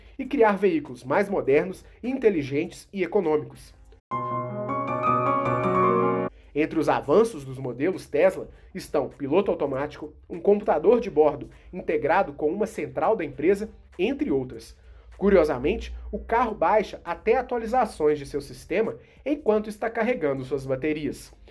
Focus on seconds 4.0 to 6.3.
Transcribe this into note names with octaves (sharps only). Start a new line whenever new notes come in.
B2 C6
B2
G#3
C#4 C#6
B2 D6
D#6
B2 D6
C#4 C#6
B2 D6
F#3 D6
C#6
A#3 C6
C#4